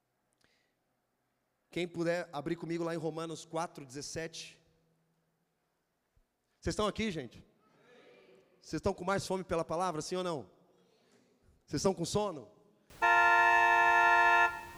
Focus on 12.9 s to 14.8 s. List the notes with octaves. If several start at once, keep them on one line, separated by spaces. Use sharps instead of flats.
F4 A#4 A5